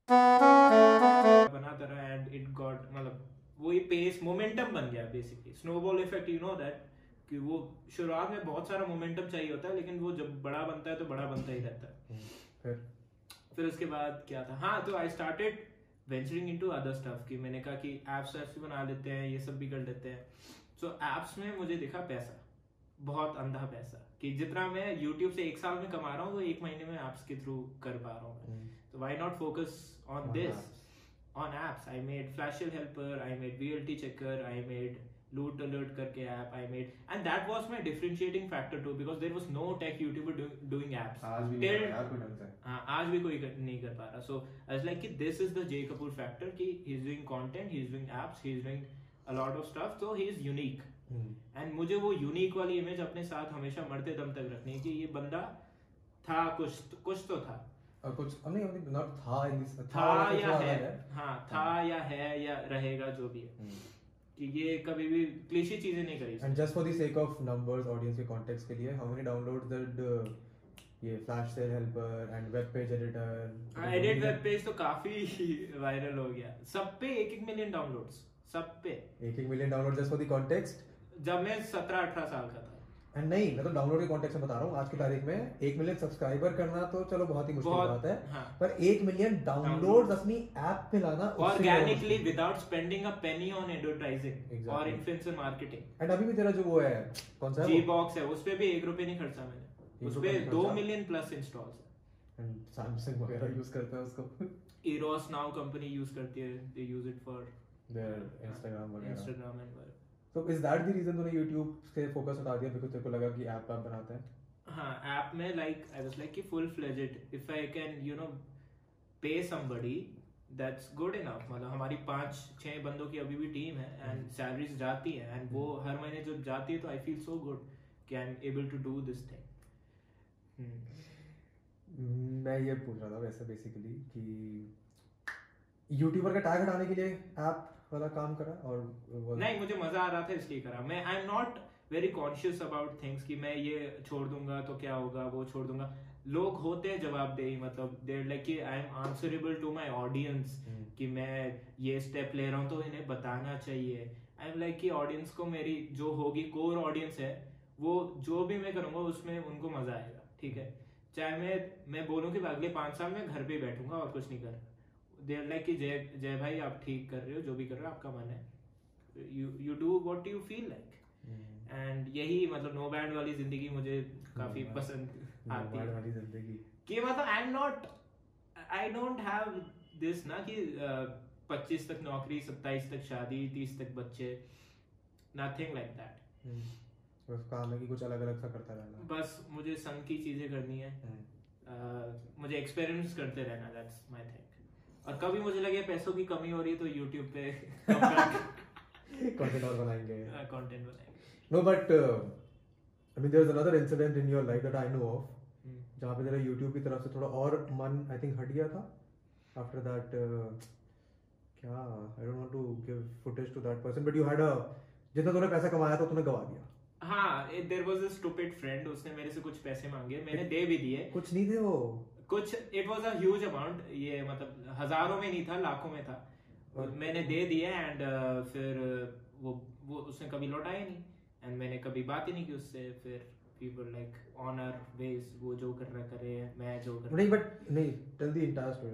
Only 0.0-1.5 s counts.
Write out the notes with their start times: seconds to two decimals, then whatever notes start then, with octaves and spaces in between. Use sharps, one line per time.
0.10 B3
0.40 C#4
0.70 A3
1.00 B3
1.23 A3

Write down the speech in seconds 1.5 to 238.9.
बनाता रहा एंड इट गॉट मतलब वही पेस मोमेंटम बन गया basically snowball effect you know that कि वो शुरुआत में बहुत सारा मोमेंटम चाहिए होता है लेकिन वो जब बड़ा बनता है तो बड़ा बनता ही रहता है हम्म, फिर फिर उसके बाद क्या था हाँ तो I started venturing into other stuff की मैंने कहा कि एप्स वैप्स भी बना लेते हैं ये सब भी कर लेते हैं। सो so, एप्स में मुझे दिखा पैसा बहुत अंधा पैसा कि जितना मैं यूट्यूब से एक साल में कमा रहा हूँ वो एक महीने में एप्स के थ्रू कर पा रहा हूँ हम्म, तो why not focus on On this on apps. I made flashill helper i made vlt checker i made loot alert करके app i made. And that was my differentiating factor too because there was no tech youtuber do, doing apps. आज भी नहीं Till- है हाँ आज भी कोई कर, नहीं कर पा रहा। सो आई वाज लाइक कि this is the J Kapoor factor कि he he is doing apps he is doing a lot of stuff तो ही इज़ यूनिक हम्म, एंड मुझे वो यूनिक वाली इमेज अपने साथ हमेशा मरते दम तक रखनी है कि ये बंदा था कुछ कुछ तो था। और कुछ नहीं अब नॉट था in this- था या है। हाँ। था या है या रहेगा जो भी है। हम्म। कि ये कभी भी क्लेशी चीज़ें नहीं करी and just for the sake of numbers audience के कॉन्टेक्स्ट के लिए हाउ मेनी डाउनलोड्स दैट ये flash sale helper and web page editor edit web page तो काफ़ी वायरल हो गया। सब पे एक एक मिलियन डाउनलोड्स सब पे। एक एक million download just for the context जब मैं सत्रह अठारह साल का था। एंड नहीं मैं तो डाउनलोड के कॉन्टेक्स्ट में बता रहा हूँ आज की तारीख में एक मिलियन सब्सक्राइबर करना तो चलो बहुत ही मुश्किल बात है। हाँ। पर एक मिलियन डाउनलोड अपनी ऐप पे लाना organically without spending a penny on advertising और इन्फ्लुएंसर मार्केटिंग एंड अभी भी तेरा जो वो है कौन सा जी बॉक्स है उस पे भी एक रुपए नहीं खर्चा मैंने। उस रुपए पे दो मिलियन प्लस इंस्टॉल्स है। सैमसंग वगैरह यूज़ करते हैं उसको। इरोस नाउ कंपनी यूज़ करती है they use it for their Instagram वगैरह। इंस्टाग्राम एंड तो इज़ दैट द रीजन तूने YouTube से फोकस हटा दिया? बिकॉज़ तेरे को लगा कि ऐप आप बनाते हैं। हाँ ऐप में लाइक आई वाज लाइक कि full fledged if I can you know pay somebody that's good enough मतलब हमारी पाँच छह बंदों की अभी भी टीम है एंड सैलरीज जाती है एंड वो हर महीने जब जाती है तो आई फील सो गुड कि I am able to do this thing मैं ये पूछ रहा था वैसे बेसिकली कि यूट्यूबर का टैग हटाने के लिए ऐप वाला काम करा और नहीं मुझे मज़ा आ रहा था इसलिए करा। मैं I am not very conscious about things कि मैं ये छोड़ दूँगा तो क्या होगा वो छोड़ दूँगा। लोग होते हैं जवाबदेही मतलब देर लाइक कि I am answerable to my audience. कि मैं ये स्टेप ले रहा हूँ तो इन्हें बताना चाहिए। आई एम लाइक कि ऑडियंस को मेरी जो होगी कोर ऑडियंस है वो जो भी मैं करूँगा उसमें उनको मज़ा आएगा ठीक है? चाहे मैं मैं बोलूँ कि अगले पाँच साल में घर पे बैठूँगा और कुछ नहीं कर देर लाइक कि जय जय भाई आप ठीक कर रहे हो जो भी कर रहे हो आपका मन है। You you do what you feel like and यही मतलब नो बैंड वाली ज़िंदगी मुझे काफ़ी No पसंद आती वाली है। वाली ज़िंदगी। कि मतलब I am not I don't have this ना कि पच्चीस तक नौकरी सत्ताईस तक शादी तीस तक बच्चे नथिंग लाइक दैट। बस काम है कि कुछ अलग अलग सा करता रहना। बस मुझे संग की चीज़ें करनी है। Uh, मुझे एक्सपेरिमेंट्स करते रहना दैट्स माय थिंग और कभी मुझे लगे पैसों की कमी हो रही है तो यूट्यूब पे कंटेंट और बनाएँगे। कंटेंट बनाएँगे। No but I mean there is another incident in your life that I know of. जहाँ पे तेरा यूट्यूब की तरफ़ से थोड़ा और मन आई थिंक हट गया था। आफ्टर दैट क्या? I don't want to give footage to that person but you had a जितना तूने पैसा कमाया था तूने गवा दिया। हाँ there was a stupid friend उसने मेरे से कुछ पैसे मांगे। मैंने दे भी दिए। कुछ नहीं थे वो। कुछ it was a huge amount ये मतलब हज़ारों में नहीं था लाखों में था। और- मैंने दे दिए एंड uh, फिर uh, वो वो उसने कभी लौटाया नहीं। एंड मैंने कभी बात ही नहीं की उससे। फिर पीपल लाइक ऑनर बेस वो जो कर रहा करे मैं जो कर नहीं बट नहीं tell the entire story